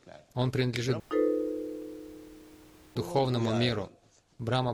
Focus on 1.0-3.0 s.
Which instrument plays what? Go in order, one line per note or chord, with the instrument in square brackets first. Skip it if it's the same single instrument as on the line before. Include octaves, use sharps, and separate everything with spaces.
[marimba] D#4 F4 A4 B4 C5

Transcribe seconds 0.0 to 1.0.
он принадлежит